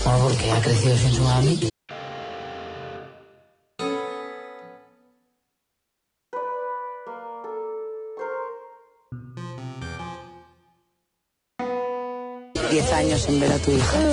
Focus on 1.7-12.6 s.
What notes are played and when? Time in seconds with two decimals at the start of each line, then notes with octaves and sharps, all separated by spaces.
1.91 G4 A4 D#5 F5 G5
3.79 B3 C#4 A4 D#6
6.33 B4 D5
7.07 A#3
7.44 A4
8.17 A#4 C5 C#6
9.12 B2
9.37 F3
9.57 C3
9.81 E2 D6 G6
9.99 F3 G#5
11.59 B3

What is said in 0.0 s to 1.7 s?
Bueno, porque ha crecido sin su mami.